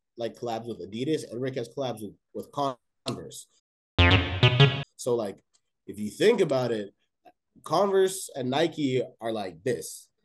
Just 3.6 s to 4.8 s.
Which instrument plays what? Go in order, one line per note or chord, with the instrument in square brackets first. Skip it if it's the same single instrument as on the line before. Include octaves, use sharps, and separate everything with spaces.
[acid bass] F2
F#2
B2
C#3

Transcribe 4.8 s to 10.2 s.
So like if you think about it, Converse and Nike are like this.